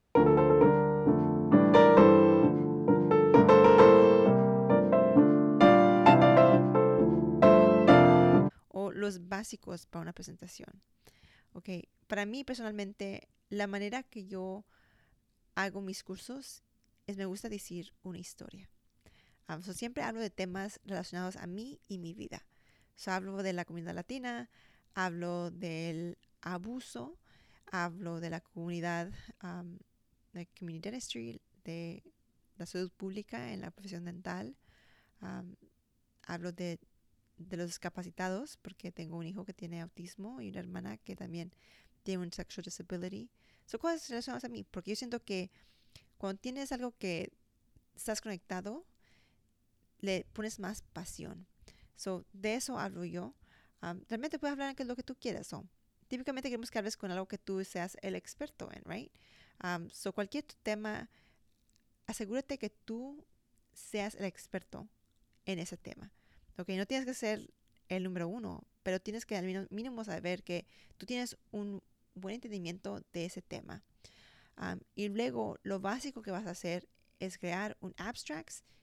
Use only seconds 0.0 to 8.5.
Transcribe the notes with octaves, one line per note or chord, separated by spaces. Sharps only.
D2 D3 F3 A#4
A4
A4 C5
A4
D3 G3 D4 A#4
F2 D3 A3
A2 E3 G3 D4
A#4 D5
G2 E3 G3 A4 C5
D3 F3 A3 E4
G2 D3 F3 A#4
A4
G2 D3 A3 D4 A#4
A4 C5
A#4
A2 G3 A#3 A4 C5
C3 G3 A#3
G2 F3 A3 C4 A#4 D5
C5 E5
D3 A3 D4 F4
A#2 G3 D4 F4 D5 F5
C3 E3 G3 D4 F4 F5 A5
D5 F5
C5 E5
C3 G3 D4 F4
A4 C5
D2 D3 F3 A3 E4
G2 F3 A3 C5 E5
F2 C3 F3 A#3 D4 D5 F5
D3 G3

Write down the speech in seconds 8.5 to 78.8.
o los básicos para una presentación. Ok, para mí personalmente, la manera que yo hago mis cursos es me gusta decir una historia. Um, siempre hablo de temas relacionados a mí y mi vida. So, hablo de la comunidad latina, hablo del abuso, hablo de la comunidad um, de community dentistry, de la salud pública en la profesión dental. Um, hablo de, de, los discapacitados porque tengo un hijo que tiene autismo y una hermana que también tiene un sexual disability. Son cosas relacionadas a mí porque yo siento que cuando tienes algo que estás conectado, le pones más pasión. So, de eso hablo yo. Um, realmente puedes hablar en lo que tú quieras. So, típicamente queremos que hables con algo que tú seas el experto en, right? Um, so, cualquier tema, asegúrate que tú seas el experto en ese tema. Ok, no tienes que ser el número uno, pero tienes que al mínimo saber que tú tienes un buen entendimiento de ese tema. Um, y luego lo básico que vas a hacer es crear un abstracts